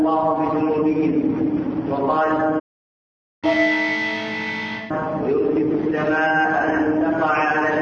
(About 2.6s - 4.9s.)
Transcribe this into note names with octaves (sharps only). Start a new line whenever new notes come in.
G#2 A3 D#4 E5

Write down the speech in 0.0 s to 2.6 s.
الله بذنوبهم وقال